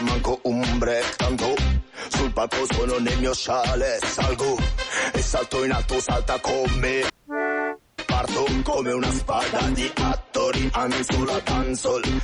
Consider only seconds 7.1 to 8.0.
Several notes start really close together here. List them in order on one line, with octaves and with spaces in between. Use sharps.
D4 A4 E5 F#4